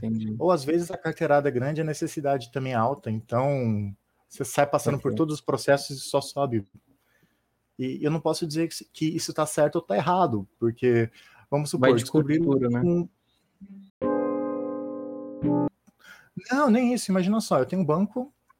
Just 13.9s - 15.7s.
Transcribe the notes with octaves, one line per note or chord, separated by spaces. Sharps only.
B3 D4 G#4 C5
C3 F3 B3 D4 G#4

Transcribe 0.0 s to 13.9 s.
Entendi. Ou às vezes a carteirada é grande, a necessidade também é alta, então você sai passando por todos os processos e só sobe. E eu não posso dizer que isso está certo ou está errado, porque vamos supor, Vai descobrir né? um...